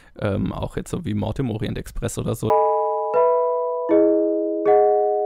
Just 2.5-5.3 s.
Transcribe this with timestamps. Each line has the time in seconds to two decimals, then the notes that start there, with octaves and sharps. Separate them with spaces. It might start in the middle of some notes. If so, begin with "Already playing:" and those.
Already playing: A4 D#5 G#5 B5
3.14 B4 E5 B5
3.89 E4 G#4 D#5
4.66 G#4 D#5 F#5